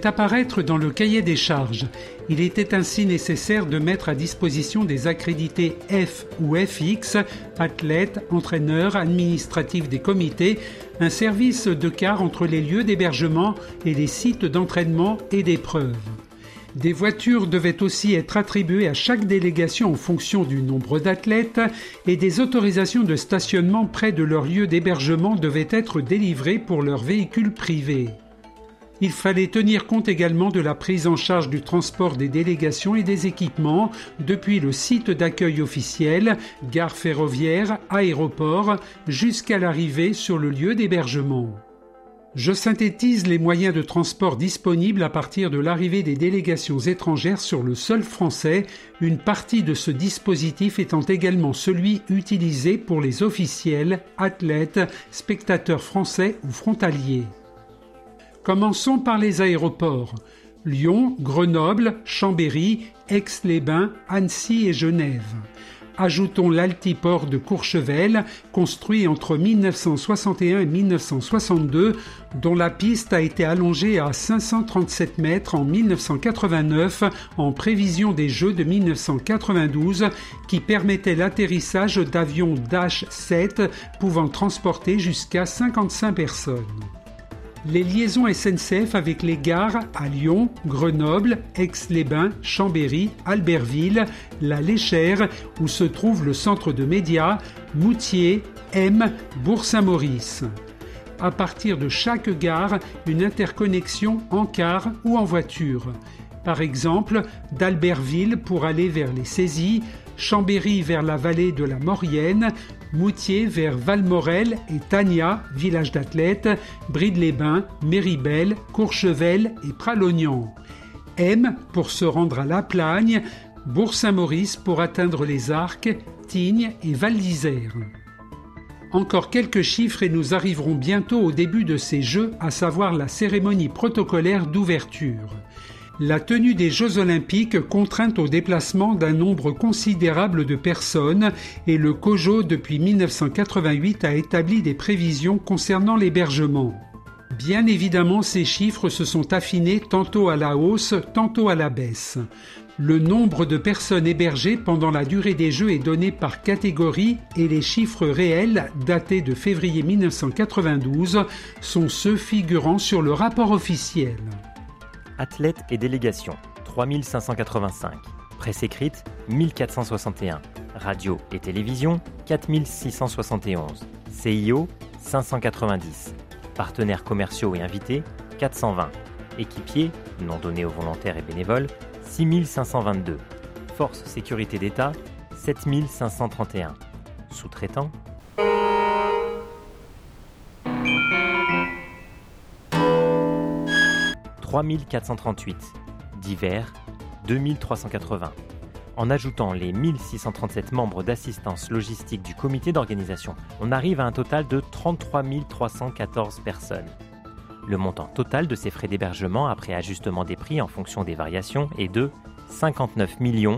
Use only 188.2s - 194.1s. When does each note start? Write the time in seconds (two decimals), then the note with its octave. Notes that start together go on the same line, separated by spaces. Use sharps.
188.39 G3 G#3 A#4
190.66 B2 D#3 B3
190.85 D7 D#7 G7
190.97 F6
191.11 F#3 F4 C#7
191.35 B5
191.49 F2 C4 B6 E7
192.72 E2 D4
193.69 G#6